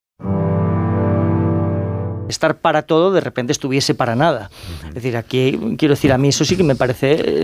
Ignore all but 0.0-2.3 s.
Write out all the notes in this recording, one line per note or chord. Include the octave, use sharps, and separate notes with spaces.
G2 A#2 D3 E3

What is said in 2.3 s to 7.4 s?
estar para todo de repente estuviese para nada. Es decir, aquí quiero decir, a mí eso sí que me parece